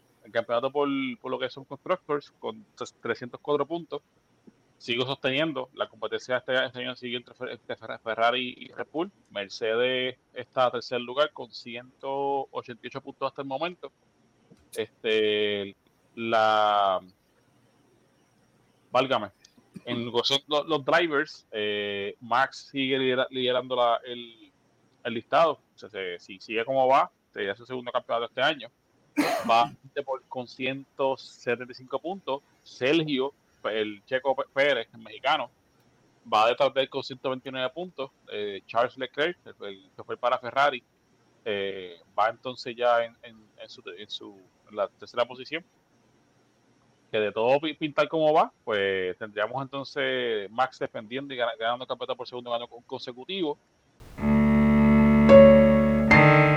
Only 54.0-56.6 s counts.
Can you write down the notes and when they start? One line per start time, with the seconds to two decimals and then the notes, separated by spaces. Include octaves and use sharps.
54.19 D2
55.29 C#5
56.11 D3 D#3 C7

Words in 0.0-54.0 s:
campeonato por, por, lo que son Constructors con 304 puntos. Sigo sosteniendo la competencia este, este año sigue entre, Ferrari y Red Bull. Mercedes está a tercer lugar con 188 puntos hasta el momento. Este, la. Válgame. En los, los drivers, eh, Max sigue liderando la, el, el, listado. Si sigue como va, sería su segundo campeonato este año. Va con 175 puntos. Sergio el Checo Pérez, el mexicano, va detrás de él con 129 puntos. Eh, Charles Leclerc, el, que fue para Ferrari, eh, va entonces ya en, su, en, su, la tercera posición. Que de todo pintar como va, pues tendríamos entonces Max defendiendo y ganando campeonato por segundo año consecutivo.